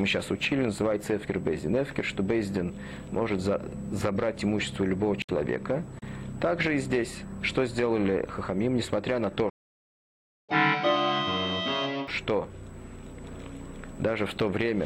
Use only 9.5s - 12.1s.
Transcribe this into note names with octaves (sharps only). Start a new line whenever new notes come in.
C#2 D3 D#3 G3 C#4 F#5
D4 F4 D5 E5 C6 D#6
F#2
C#4 G#4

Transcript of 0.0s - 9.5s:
мы сейчас учили, называется Эфкер Бейздин. Эфкер, что Бейздин может за, забрать имущество любого человека– также и здесь, что сделали Хахамим, несмотря на то,